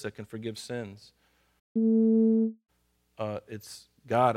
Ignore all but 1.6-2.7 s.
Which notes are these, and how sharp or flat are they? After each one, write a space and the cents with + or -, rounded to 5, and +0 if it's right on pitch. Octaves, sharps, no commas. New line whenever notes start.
A3 +25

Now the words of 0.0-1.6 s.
that can forgive sins?